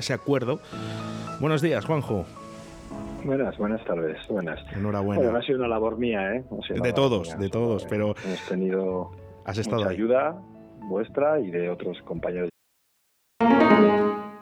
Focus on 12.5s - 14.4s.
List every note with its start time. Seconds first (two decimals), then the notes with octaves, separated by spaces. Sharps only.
13.40 A#3
13.50 C#4
13.60 D#4
13.70 G#3